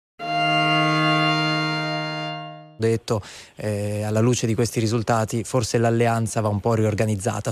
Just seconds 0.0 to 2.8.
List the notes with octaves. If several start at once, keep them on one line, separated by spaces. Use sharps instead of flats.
D#3 F5